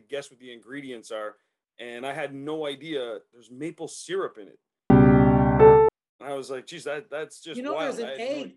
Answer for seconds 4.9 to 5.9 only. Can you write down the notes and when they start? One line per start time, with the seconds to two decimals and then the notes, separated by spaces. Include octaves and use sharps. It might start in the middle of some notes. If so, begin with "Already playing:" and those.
Already playing: C#2 B2 G3 G4
5.59 A4